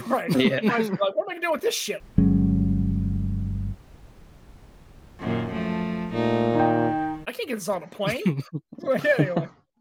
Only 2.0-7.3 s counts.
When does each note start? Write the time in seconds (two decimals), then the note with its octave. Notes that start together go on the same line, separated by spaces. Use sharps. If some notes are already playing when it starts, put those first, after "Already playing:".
2.18 G1 F#3 G#3 C#4
5.20 F#2 A#2 D#3
5.52 F3 A3
6.13 A#2 A3 D#4
6.55 D#3 D#4 G5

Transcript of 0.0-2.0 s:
Right. Yeah. like, what am I gonna do with this shit?